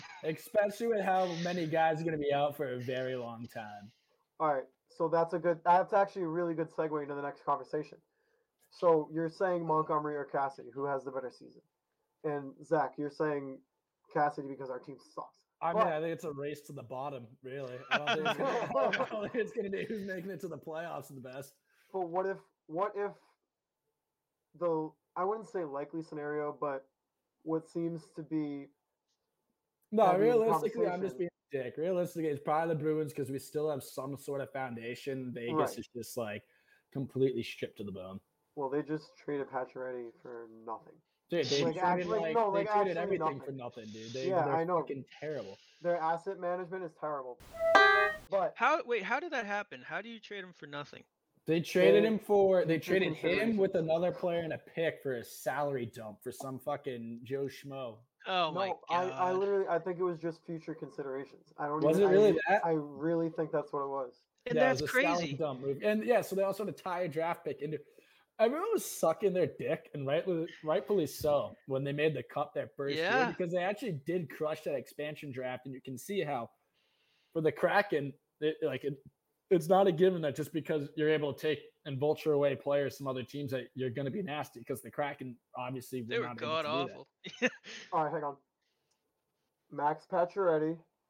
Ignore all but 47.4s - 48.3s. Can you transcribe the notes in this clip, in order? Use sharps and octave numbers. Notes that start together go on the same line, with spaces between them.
E5
G4 G#4
D#5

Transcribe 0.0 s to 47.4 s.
Especially with how many guys are going to be out for a very long time. All right, so that's a good. That's actually a really good segue into the next conversation. So you're saying Montgomery or Cassidy, who has the better season? And Zach, you're saying Cassidy because our team sucks. I mean, But- I think it's a race to the bottom, really. I don't think it's gonna, I don't think it's going to be who's making it to the playoffs the best. But what if what if the I wouldn't say likely scenario, but what seems to be No, realistically, I'm just being a dick. Realistically, it's probably the Bruins because we still have some sort of foundation. Vegas Right. is just like completely stripped to the bone. well, they just traded Pacioretty for nothing. Dude, they Like, traded actually- like, no, they like, traded actually everything for nothing. nothing, dude. They, Yeah, they're I know. fucking terrible. Their asset management is terrible.